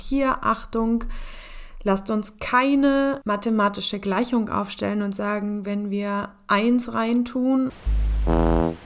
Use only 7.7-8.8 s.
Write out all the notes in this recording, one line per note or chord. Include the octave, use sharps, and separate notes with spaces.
G#1
E2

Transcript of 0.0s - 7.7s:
hier Achtung, Lasst uns keine mathematische Gleichung aufstellen und sagen, wenn wir eins reintun